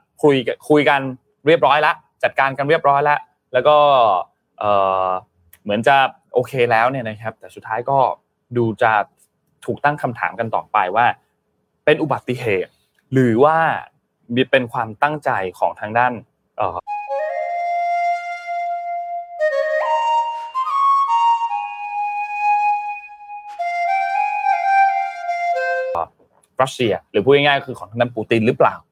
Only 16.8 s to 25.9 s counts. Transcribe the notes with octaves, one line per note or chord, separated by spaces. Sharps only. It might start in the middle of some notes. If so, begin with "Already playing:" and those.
G#5
C#5
D#5
F5
D#5
C#5
D#5
C6
A#5
C6
D#6
C#6
A#5
G#5
F5
G5
G#5
G5
F5
G5
G5
F5
F5
C5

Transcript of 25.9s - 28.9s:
รัสเซีย หรือพูดง่ายๆคือของทางด้านปูตินหรือเปล่า